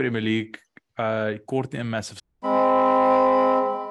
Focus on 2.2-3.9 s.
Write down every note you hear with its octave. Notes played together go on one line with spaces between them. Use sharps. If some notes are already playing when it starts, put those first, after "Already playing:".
G#3 C4 B5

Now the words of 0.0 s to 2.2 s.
Premier League uh kort nie 'n massive